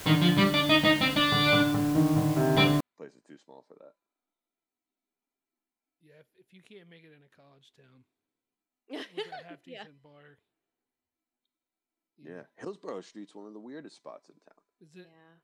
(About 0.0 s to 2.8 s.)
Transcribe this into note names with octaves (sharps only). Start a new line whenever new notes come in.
D3 D#3
F3
G3
D4
D#4
D#4
C4
D4
D3
D3
D3
D#3
D3
C3
D3 C4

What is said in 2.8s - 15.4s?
place is too small for that. yeah, if, if you can't make it in a college town with a half yeah. decent bar. You Yeah, Hillsborough Street's one of the weirdest spots in town. Is it? Yeah.